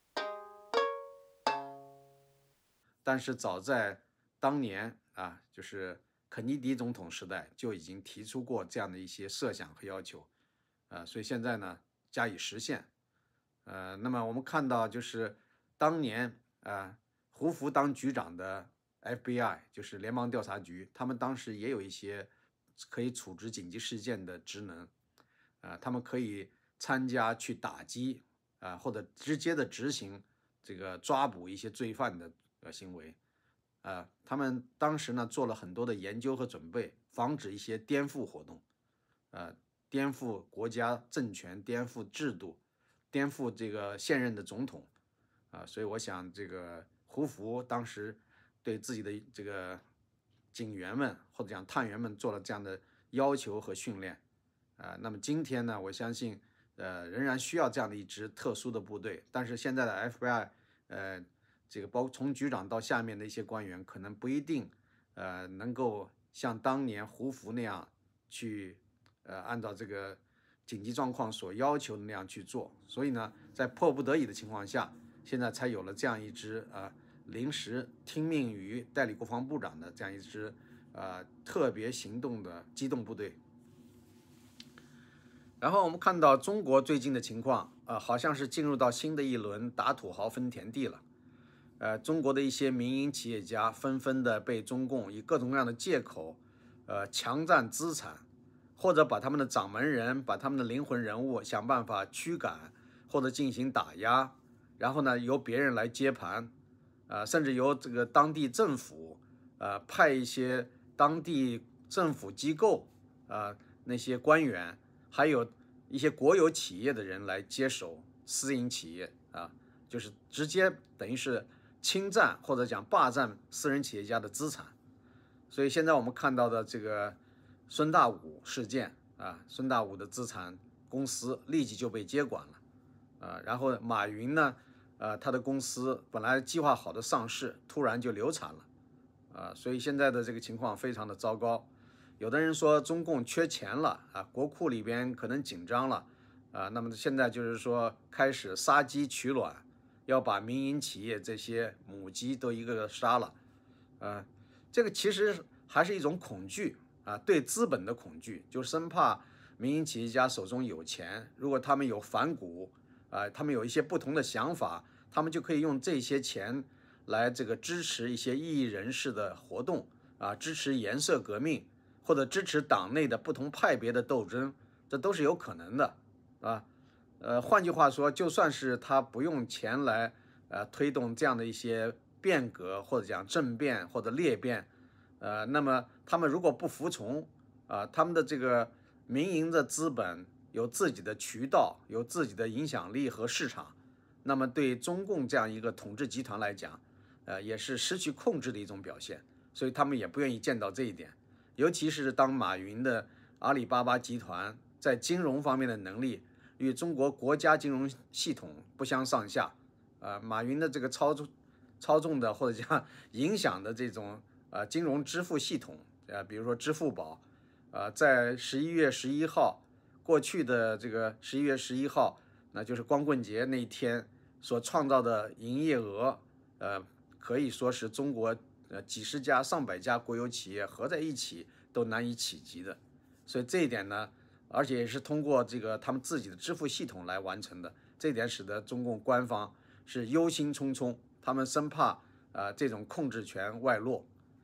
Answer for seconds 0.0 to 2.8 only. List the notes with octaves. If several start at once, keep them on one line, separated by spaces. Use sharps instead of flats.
G#3 G4 D#5
A#4 C#5
C#3 A5